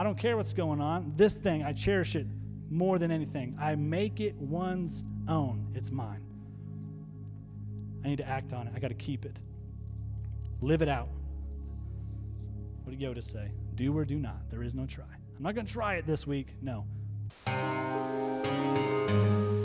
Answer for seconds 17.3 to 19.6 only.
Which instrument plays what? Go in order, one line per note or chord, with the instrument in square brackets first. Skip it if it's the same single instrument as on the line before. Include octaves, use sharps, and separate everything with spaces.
[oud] C3 [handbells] G5
[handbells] D#4
G5
G#4
D#4
G5
[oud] C#3 [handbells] G#4
[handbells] D#4
[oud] C3 [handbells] G#4
[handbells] G#4
[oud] G#2 [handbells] G#4
[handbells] G#4
G#4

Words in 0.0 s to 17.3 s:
don't care what's going on. This thing, I cherish it more than anything. I make it one's own. It's mine. I need to act on it. I got to keep it. Live it out. What did Yoda say? Do or do not. There is no try. I'm not going to try it this week. No.